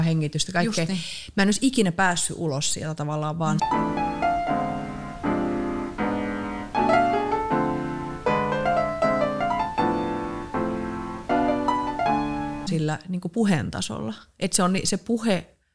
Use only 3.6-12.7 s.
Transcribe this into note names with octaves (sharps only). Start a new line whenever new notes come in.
A5
F2 E3 A3 D4 B5
G#5
F5
E2 D3 G#3 C4 F5
F2 C3 F3 G#3 D4
G#2 G#3 B3 D4
B2 A3 D4 G#5
E5
F5
G#4
A4
D3 F3 A3 C4
D3 G#3 D4 B4
C5
F5
E5
D3 G#3 C4 E5
D5
F5
B5
A5
A2 F3 B3 D4 A5
A2 F3 A3 C4
B2 B3 D4 F5
D5
B5
A5
F5
D3 A3 D4 G#5